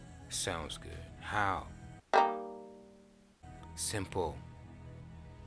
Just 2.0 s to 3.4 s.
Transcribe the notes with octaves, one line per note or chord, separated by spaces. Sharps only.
G3 A#3 D#4